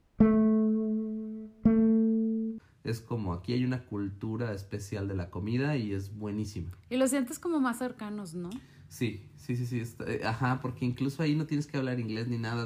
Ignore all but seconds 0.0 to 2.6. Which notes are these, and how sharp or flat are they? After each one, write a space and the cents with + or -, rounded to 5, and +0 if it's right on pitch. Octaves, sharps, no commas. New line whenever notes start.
A3 -15
A3 +20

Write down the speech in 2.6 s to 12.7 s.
Es como aquí hay una cultura especial de la comida y es buenísima. Y los sientes como más cercanos, ¿no? Sí, sí, sí, sí. está- eh, ajá, porque incluso ahí no tienes que hablar inglés ni nada.